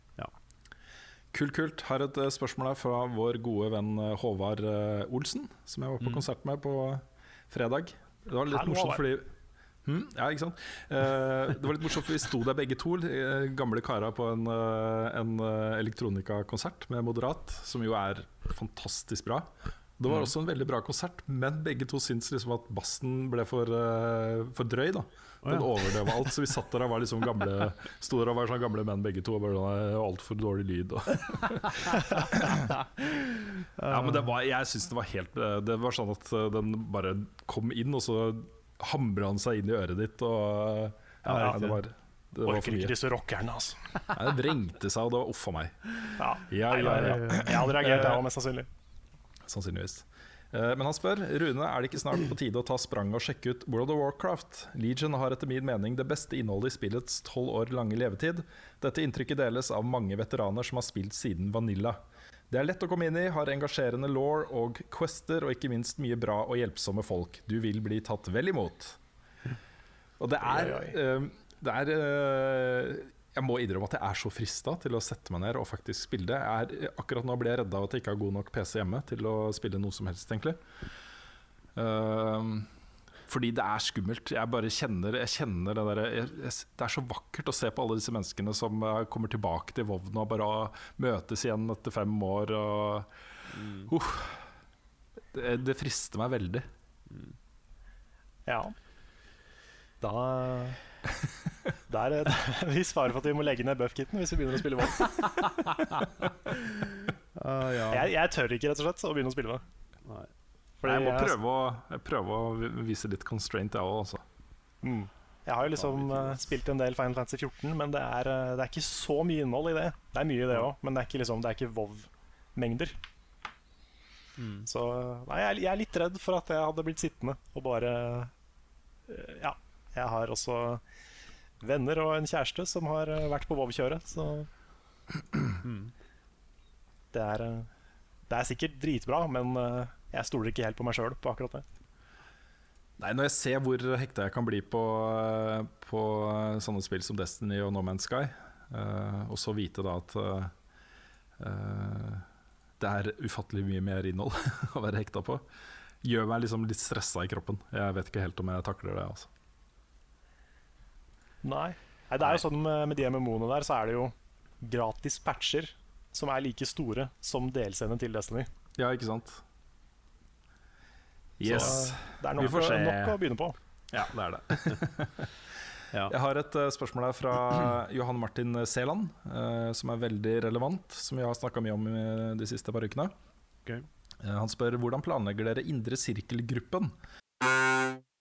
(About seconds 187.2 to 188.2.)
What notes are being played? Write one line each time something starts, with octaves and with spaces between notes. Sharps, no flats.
C3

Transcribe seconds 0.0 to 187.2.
Kult, kult. Her er et eh, spørsmål her fra vår gode venn Håvard Olsen, som jeg var på Mm. konsert med på fredag. Det var litt Hallo, morsomt fordi? Ja, ikke sant? Eh, det var litt morsomt, for vi sto der begge to, eh, gamle kara på en, eh, en elektronikakonsert med Moderat, som jo er fantastisk bra. Det var også en veldig bra konsert, men begge to syntes liksom at bassen ble for, for drøy. da Den ja. overdøva alt. Så vi satt der og var liksom gamle Sto der og var sånn gamle menn begge to. Og bare sånn altfor dårlig lyd. Ja, men det var, jeg syns det var helt Det var sånn at den bare kom inn, og så hamra han seg inn i øret ditt. Og ja, Ja, det var, det var Orker ikke disse rockerne, altså. Nei, det vrengte seg, og det var uff a meg. Ja. Ja, ja, ja. Jeg hadde reagert, jeg òg, mest sannsynlig. Sannsynligvis. Eh, Men han spør Rune, er det ikke snart på tide å ta spranget og sjekke ut World of Warcraft? Legion har etter min mening det beste innholdet i spillets tolv år lange levetid. Dette inntrykket deles av mange veteraner som har spilt siden Vanilla. Det er lett å komme inn i, har engasjerende law og quester, og ikke minst mye bra og hjelpsomme folk. Du vil bli tatt vel imot. Og det er, eh, det er eh, Jeg må innrømme at jeg er så frista til å sette meg ned og faktisk spille det. Jeg er, akkurat nå blir jeg redda av at jeg ikke har god nok PC hjemme til å spille noe som helst, egentlig. Uh, fordi det er skummelt. Jeg bare kjenner, jeg kjenner det der jeg- jeg- Det er så vakkert å se på alle disse menneskene som eh, kommer tilbake til Vovn og bare møtes igjen etter fem år. Og, Uff. det, det frister meg veldig. Ja. Da Det er det er viss fare for at vi må legge ned buffkitten hvis vi begynner å spille vold. uh, ja. Jeg, jeg tør ikke rett og slett å begynne å spille det. Nei. Fordi jeg må jeg- prøve å, prøve å vise litt constraint, jeg òg, altså. Mm. Jeg har jo liksom uh, spilt en del Final Fantasy 14, men det er, uh, det er ikke så mye innhold i det. Det er mye i det òg, men det er ikke, liksom, det er ikke Vov-mengder. Mm. Så nei, jeg, jeg er litt redd for at jeg hadde blitt sittende og bare eh, Ja. Jeg har også venner og en kjæreste som har eh, vært på Vov-kjøret, så Mm. det er, eh, det er sikkert dritbra, men eh, jeg stoler ikke helt på meg sjøl på akkurat det. Nei, Når jeg ser hvor hekta jeg kan bli på, på sånne spill som Destiny og No Man's Sky, og så vite da at eh, det er ufattelig mye mer innhold å være hekta på, gjør meg liksom litt stressa i kroppen. Jeg vet ikke helt om jeg takler det. altså Nei. Nei, det er jo sånn med, med de MMO-ene der, så er det jo gratis patcher som er like store som delscenene til Destiny. Ja, ikke sant? Så det er Vi nok, får se. nok å begynne på. Ja, det er det. Ja. Jeg har et eh, spørsmål her fra Johan Martin Seland, eh, som er veldig relevant, som vi har snakka mye om eh, de siste par ukene. Ok. Eh, Han spør hvordan planlegger dere Indre sirkel-gruppen?